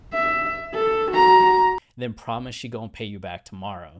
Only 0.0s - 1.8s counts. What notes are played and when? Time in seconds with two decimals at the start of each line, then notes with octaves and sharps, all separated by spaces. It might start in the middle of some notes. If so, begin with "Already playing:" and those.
0.13 E5
0.75 A4
1.12 F#4 A#5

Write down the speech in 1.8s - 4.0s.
then promise she to pay you back tomorrow.